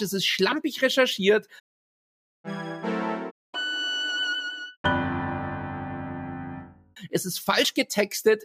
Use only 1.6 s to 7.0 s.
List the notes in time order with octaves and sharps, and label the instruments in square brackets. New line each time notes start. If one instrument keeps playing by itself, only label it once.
[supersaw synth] E3 G3 G#6
F#3 A3 C4 E4 A4 A#4
[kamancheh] F#6
[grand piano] G1 F2 D5 B5 F#6 G7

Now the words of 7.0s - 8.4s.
Es ist falsch getextet.